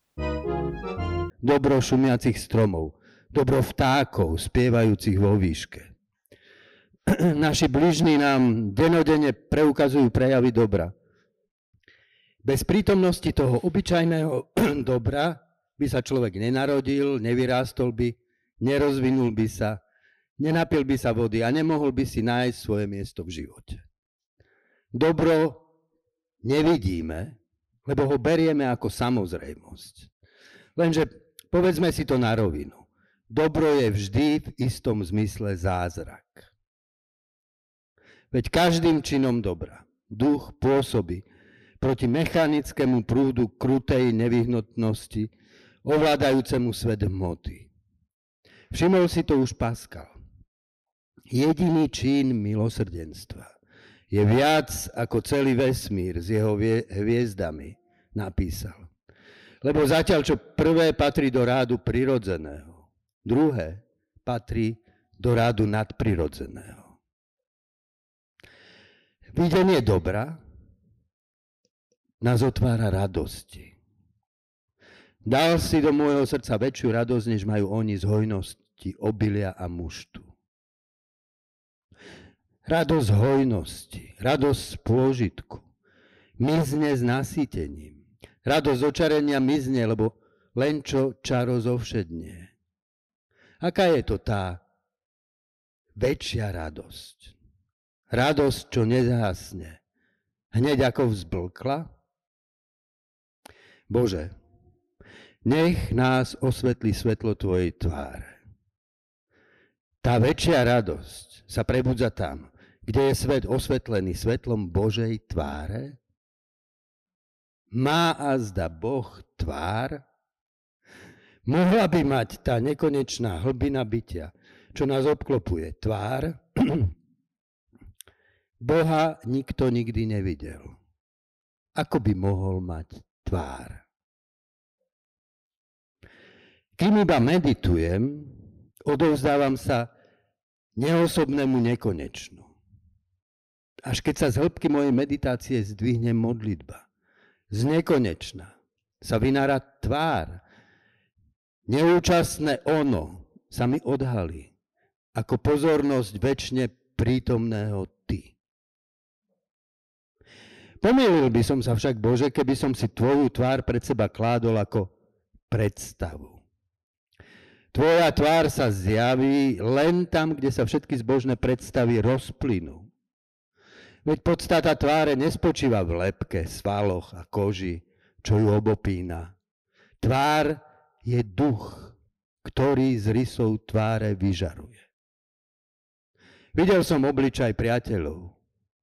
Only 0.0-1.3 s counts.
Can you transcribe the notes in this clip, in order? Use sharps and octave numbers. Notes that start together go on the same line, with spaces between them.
D2 D#4 B4 D#5 B5 D#7
C#2 C#3 E3 F4 G#4
G#1 G#5
F#3 G3 A#4 D6 E6
G#1 F2 D#3 F4 C6 F6